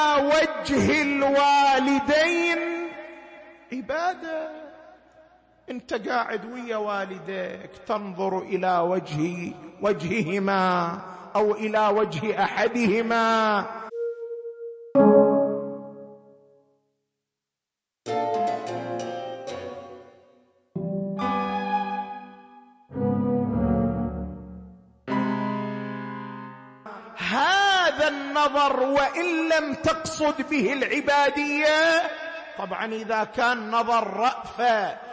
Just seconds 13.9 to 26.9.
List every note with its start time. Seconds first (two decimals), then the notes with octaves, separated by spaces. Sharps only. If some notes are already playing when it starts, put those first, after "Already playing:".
13.91 A#4
14.95 G#3 C#4
18.06 D4 D#4 A4 F5 A5
18.34 G#3 E4 G#4
18.47 B3 C#4 E5 F#5
18.66 A#2 F3 F#3 C4
18.99 C4 D#4 G4
19.47 F#2 C#3 B3 F#4 C#5
20.75 G3
21.19 B3 G#5 D6
22.91 G#1 C#3 B3
23.50 D2 A#2 F#3 A#3
25.08 C3 G#3 B5